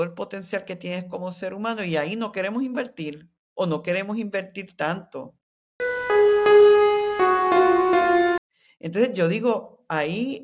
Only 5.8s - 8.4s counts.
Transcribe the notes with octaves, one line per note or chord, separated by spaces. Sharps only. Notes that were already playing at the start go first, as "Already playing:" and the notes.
Already playing: B4
G#4
G#4
F#4
F4
F#4
F4